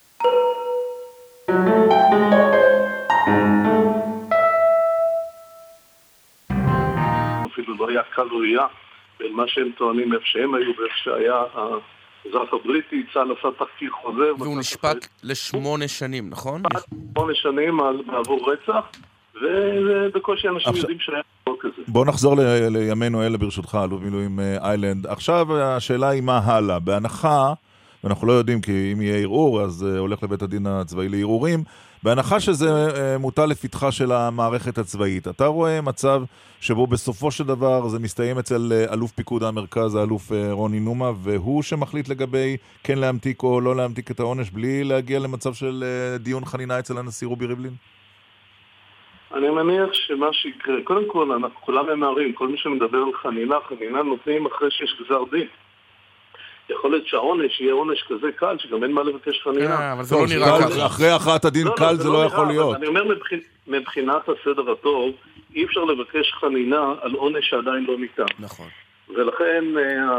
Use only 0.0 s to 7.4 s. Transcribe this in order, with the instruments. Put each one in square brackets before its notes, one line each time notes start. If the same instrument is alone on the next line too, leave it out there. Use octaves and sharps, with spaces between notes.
[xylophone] B4 A#5
[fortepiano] F#3
A3
G5
G#3
C#5
C5
A#5
G#2
A3
[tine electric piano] E5
[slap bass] C2 G3
[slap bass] D#2 F3 [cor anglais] C4
[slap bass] A#2 [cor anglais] D#4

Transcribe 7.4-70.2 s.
אפילו לא היה קל ראייה בין מה שהם טוענים איפה שהם היו ואיפה שהיה האזרח הבריטי, צה"ל עשה תחקיר חוזר. והוא נשפט לשמונה שנים, נכון? שמונה שנים על- בעבור רצח, ובקושי אנשים עכשיו- יודעים שהיה דבר כזה. בוא נחזור ל- לימינו אלה ברשותך, אלוף מילואים אה, איילנד. עכשיו השאלה היא מה הלאה. בהנחה, ואנחנו לא יודעים כי אם יהיה ערעור אז אה, הולך לבית הדין הצבאי לערעורים, בהנחה שזה אה, מוטל לפתחה של המערכת הצבאית, אתה רואה מצב שבו בסופו של דבר זה מסתיים אצל אה, אלוף פיקוד המרכז, האלוף אה, רוני נומה, והוא שמחליט לגבי כן להמתיק או לא להמתיק את העונש בלי להגיע למצב של דיון חנינה אצל הנשיא רובי ריבלין? אני מניח שמה שיקרה, קודם כל אנחנו כולם ממהרים, כל מי שמדבר על חנינה, חנינה נותנים אחרי שיש גזר דין. יכול להיות שהעונש יהיה עונש כזה קל שגם אין מה לבקש חנינה. אה, אבל זה טוב, לא נראה ככה. אחרי הכרעת הדין קל זה לא יכול להיות. אני אומר מבחינ- מבחינת הסדר הטוב, אי אפשר לבקש חנינה על עונש שעדיין לא ניתן. נכון. ולכן אה,